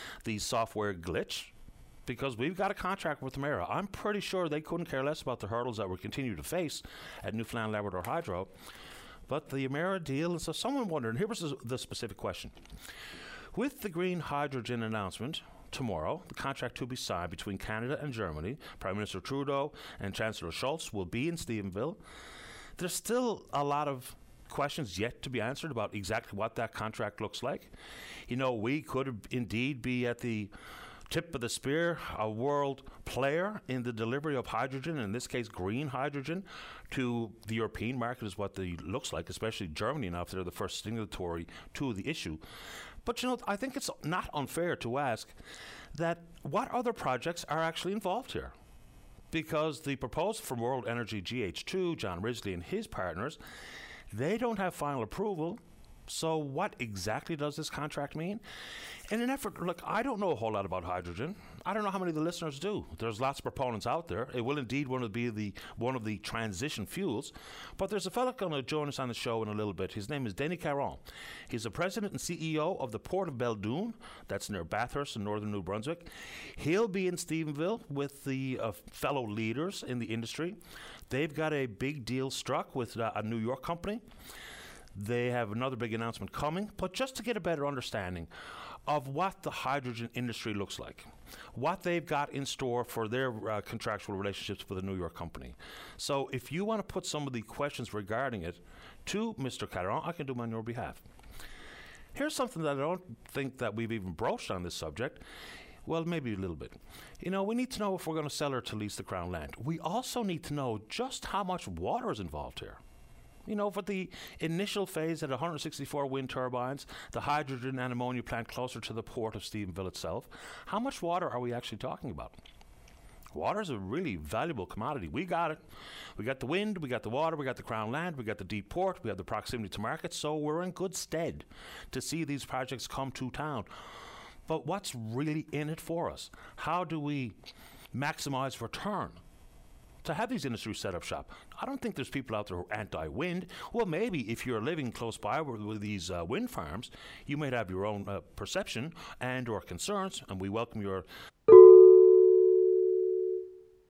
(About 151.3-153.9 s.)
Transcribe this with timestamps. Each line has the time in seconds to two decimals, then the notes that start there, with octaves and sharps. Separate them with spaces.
151.48 F#4 A4